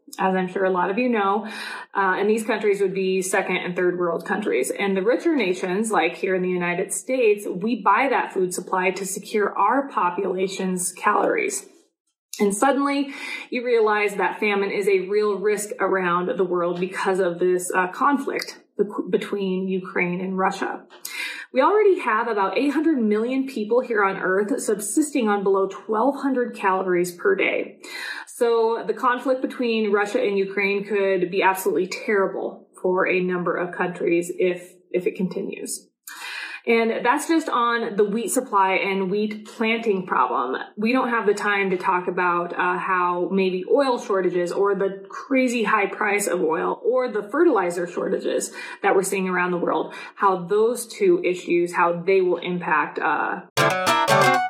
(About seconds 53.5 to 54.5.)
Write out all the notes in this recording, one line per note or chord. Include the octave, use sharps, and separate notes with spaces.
D3 F3 G3 E4
F#3
D4 E4 A#4 E5
D3 G3 A3 C#5
C4 F#4 C5
F#5